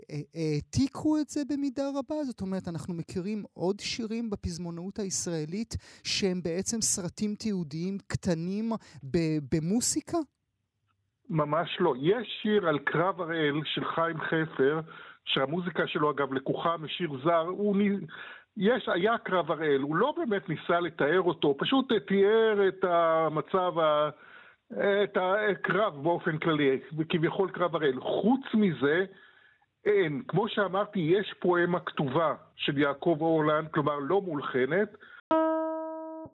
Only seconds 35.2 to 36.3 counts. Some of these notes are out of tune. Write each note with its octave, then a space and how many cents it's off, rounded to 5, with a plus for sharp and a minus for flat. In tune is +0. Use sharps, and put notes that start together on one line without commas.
D#4 +45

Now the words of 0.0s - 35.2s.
העתיקו אה, אה, את זה במידה רבה? זאת אומרת, אנחנו מכירים עוד שירים בפזמונאות הישראלית שהם בעצם סרטים תיעודיים קטנים במוסיקה? ממש לא. יש שיר על קרב הראל של חיים חפר, שהמוזיקה שלו אגב לקוחה משיר זר, הוא יש, היה קרב הראל, הוא לא באמת ניסה לתאר אותו, פשוט תיאר את המצב. את הקרב באופן כללי, כביכול קרב הראל. חוץ מזה, אין. כמו שאמרתי, יש פואמה כתובה של יעקב אורלנד, כלומר לא מולחנת,